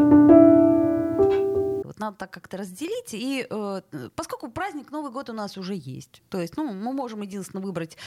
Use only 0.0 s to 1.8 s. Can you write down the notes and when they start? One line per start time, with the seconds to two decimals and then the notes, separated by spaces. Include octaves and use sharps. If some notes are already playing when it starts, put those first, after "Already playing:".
Already playing: D4
0.11 D4
0.29 E4
1.19 G4
1.55 G4